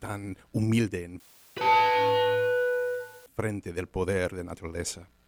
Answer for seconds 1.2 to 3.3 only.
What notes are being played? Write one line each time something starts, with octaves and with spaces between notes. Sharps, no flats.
B4 A5